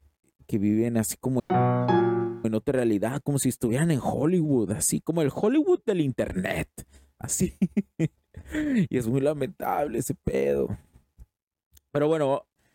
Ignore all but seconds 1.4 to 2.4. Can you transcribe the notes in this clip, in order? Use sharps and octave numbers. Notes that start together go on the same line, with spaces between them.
B2 F#3 F#5
A#2 F#3 G#5